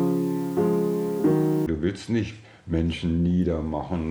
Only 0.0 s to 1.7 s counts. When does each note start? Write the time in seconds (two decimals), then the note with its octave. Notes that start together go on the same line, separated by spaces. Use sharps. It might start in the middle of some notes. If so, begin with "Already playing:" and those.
Already playing: C#3 F3
0.57 F3 G#3
1.19 G#3
1.24 D#3 F#3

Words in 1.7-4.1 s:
Du willst nicht Menschen niedermachen.